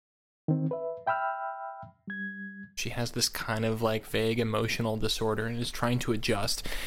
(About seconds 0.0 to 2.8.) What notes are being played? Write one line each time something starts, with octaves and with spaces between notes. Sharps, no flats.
D#3 C4
B4 E5
E5 G5 B5 E6 F6
G3 G#6